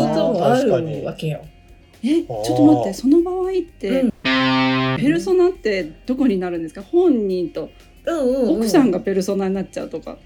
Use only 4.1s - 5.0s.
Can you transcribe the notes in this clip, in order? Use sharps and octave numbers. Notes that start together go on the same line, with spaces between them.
C3